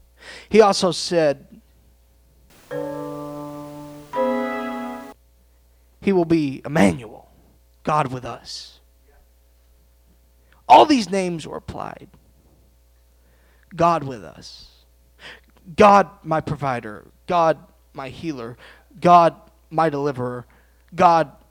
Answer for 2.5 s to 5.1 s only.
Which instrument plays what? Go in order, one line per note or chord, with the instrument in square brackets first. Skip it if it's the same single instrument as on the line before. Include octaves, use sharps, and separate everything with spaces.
[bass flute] D3 [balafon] B4 C#5
[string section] B3 [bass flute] C#4 [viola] G#4 E5 [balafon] C5 B5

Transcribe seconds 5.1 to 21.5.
He will be Emmanuel, God with us. All these names were applied. God with us. God, my provider. God, my healer. God, my deliverer. God,